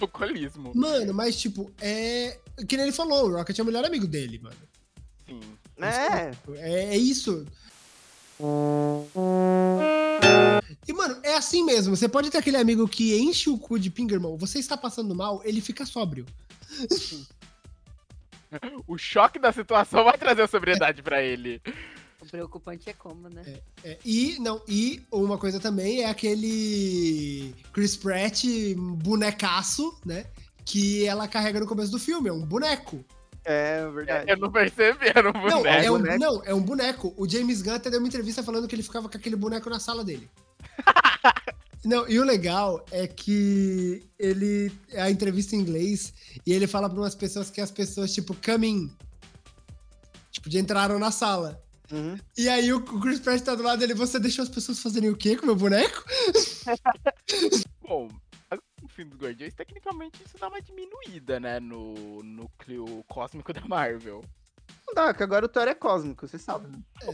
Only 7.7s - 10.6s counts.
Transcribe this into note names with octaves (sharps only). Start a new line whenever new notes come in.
D3
F#3
D#4
A#2 G#3 F#4 A5